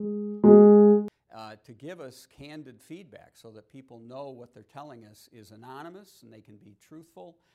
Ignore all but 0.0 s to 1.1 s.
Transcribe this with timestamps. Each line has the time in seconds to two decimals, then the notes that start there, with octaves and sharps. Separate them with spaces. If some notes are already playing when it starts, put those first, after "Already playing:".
Already playing: G#3
0.44 G#3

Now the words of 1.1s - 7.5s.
uh, to give us candid feedback so that people know what they're telling us is anonymous and they can be truthful,